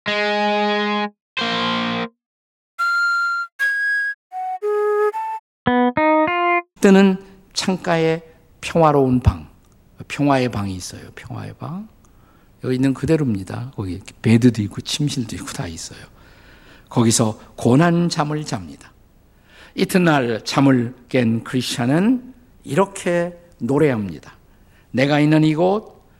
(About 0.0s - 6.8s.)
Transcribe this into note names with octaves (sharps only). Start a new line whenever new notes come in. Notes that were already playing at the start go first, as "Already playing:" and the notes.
G#3
A#3 C5
F6
G#6
F#5
G#4
A5
B3
D#4
F4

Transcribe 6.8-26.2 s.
뜨는 창가에 평화로운 방, 평화의 방이 있어요. 평화의 방. 여기 있는 그대로입니다. 거기 베드도 있고 침실도 있고 다 있어요. 거기서 고난 잠을 잡니다. 이튿날 잠을 깬 크리스찬은 이렇게 노래합니다. 내가 있는 이곳,